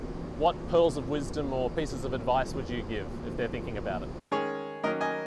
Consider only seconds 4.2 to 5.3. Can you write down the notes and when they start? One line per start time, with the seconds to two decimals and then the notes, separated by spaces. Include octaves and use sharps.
4.32 D#3 G#3 C#4 G#4 C#5
4.84 D#3 F#3 A#3 C#4 A#4 D#5
5.01 D#5 G#5